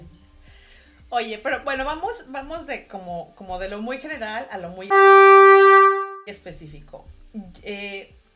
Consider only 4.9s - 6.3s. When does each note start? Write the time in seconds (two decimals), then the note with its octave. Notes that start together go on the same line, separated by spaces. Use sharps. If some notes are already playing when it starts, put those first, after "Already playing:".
4.91 G4